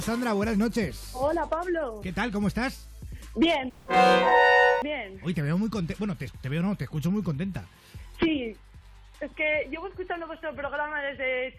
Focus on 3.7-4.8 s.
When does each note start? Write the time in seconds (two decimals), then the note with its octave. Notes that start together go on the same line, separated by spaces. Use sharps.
3.89 E3 F#3 B3 A#4 C5
4.23 B4 C#5 E5 F#5 A5 A#5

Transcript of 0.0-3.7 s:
Sandra, buenas noches. Hola, Pablo. ¿Qué tal? ¿Cómo estás? Bien,